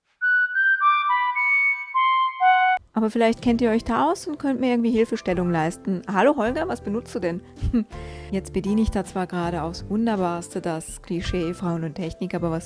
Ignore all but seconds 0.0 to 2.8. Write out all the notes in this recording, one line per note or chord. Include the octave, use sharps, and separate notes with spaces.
F#6
G6
D6
B5
C#7
C6
F#5